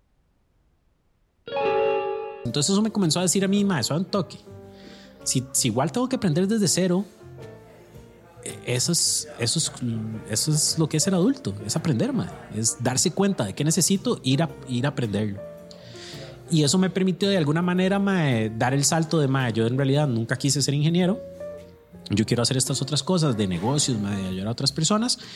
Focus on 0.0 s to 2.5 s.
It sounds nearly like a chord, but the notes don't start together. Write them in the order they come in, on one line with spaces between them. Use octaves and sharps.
A#4 C#5 G#5 A4 G4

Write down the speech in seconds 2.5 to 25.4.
Entonces eso me comenzó a decir a mí, ma, eso es un toque. Si, si igual tengo que aprender desde cero, eh, eso es, eso, es, eso es lo que es ser adulto, es aprender, ma. es darse cuenta de que necesito ir a, ir a aprenderlo. Y eso me permitió de alguna manera ma, eh, dar el salto de, ma, yo en realidad nunca quise ser ingeniero, yo quiero hacer estas otras cosas de negocios, de ayudar a otras personas,